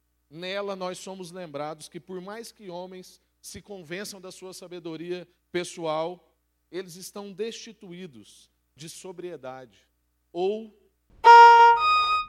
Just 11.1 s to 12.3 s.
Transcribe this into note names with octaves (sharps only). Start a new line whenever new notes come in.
A#4
D#6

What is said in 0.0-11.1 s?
nela nós somos lembrados que por mais que homens se convençam da sua sabedoria pessoal, eles estão destituídos de sobriedade ou